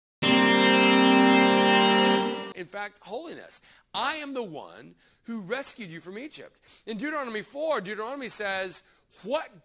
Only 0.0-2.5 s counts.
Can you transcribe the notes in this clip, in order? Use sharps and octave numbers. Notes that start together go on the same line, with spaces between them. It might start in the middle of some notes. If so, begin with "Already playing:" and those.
G3 A#3 C4 D4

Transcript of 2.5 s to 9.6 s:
in fact, holiness. I am the one who rescued you from Egypt. In Deuteronomy 4, Deuteronomy says, What